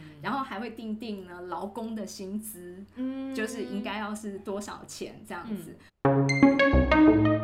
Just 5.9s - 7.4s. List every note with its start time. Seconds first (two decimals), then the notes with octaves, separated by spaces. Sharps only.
6.05 C#3
6.29 C7
6.43 C#4
6.59 C#5
6.73 C2
6.92 D#4
7.07 A2
7.25 D#5